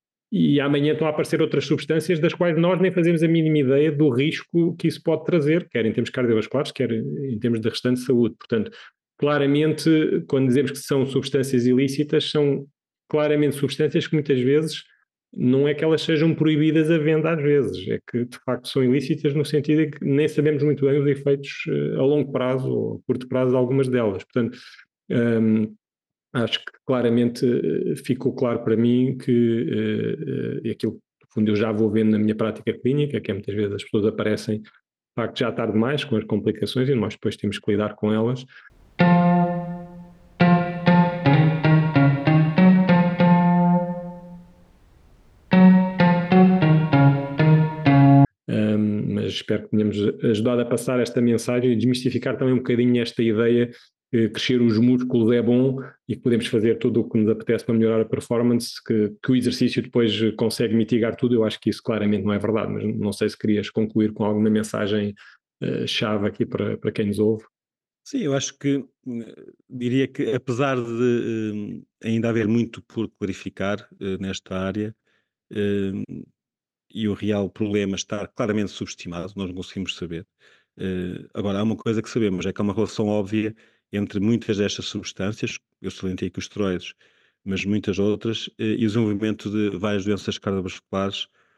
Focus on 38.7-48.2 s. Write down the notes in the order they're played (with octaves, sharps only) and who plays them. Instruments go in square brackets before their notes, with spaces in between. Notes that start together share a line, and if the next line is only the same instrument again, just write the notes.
[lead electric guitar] F3
F3
F3
C#3
D#3
D#3
C#3
D#3
F#3
F3
F3
F#3
F3
F#3
D#3
C#3
D#3
C#3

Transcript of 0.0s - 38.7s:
e amanhã estão a aparecer outras substâncias das quais nós nem fazemos a mínima ideia do risco que isso pode trazer, quer em termos cardiovasculares, quer em termos de restante saúde. Portanto, claramente, quando dizemos que são substâncias ilícitas, são claramente substâncias que muitas vezes não é que elas sejam proibidas a venda às vezes, é que de facto são ilícitas no sentido de que nem sabemos muito bem os efeitos uh, a longo prazo ou a curto prazo de algumas delas. Portanto, um, acho que claramente uh, ficou claro para mim que, uh, aquilo no fundo eu já vou vendo na minha prática clínica, que é muitas vezes as pessoas aparecem de facto já tarde demais com as complicações e nós depois temos que lidar com elas.